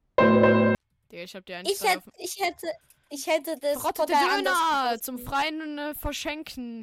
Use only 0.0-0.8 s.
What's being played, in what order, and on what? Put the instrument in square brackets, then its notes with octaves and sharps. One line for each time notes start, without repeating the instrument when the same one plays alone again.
[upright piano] A2 F#3 B3 C5
C5